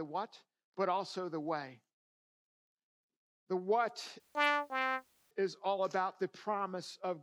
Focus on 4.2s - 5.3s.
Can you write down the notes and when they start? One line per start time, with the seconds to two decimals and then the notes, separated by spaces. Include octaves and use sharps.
4.35 D4
4.71 C4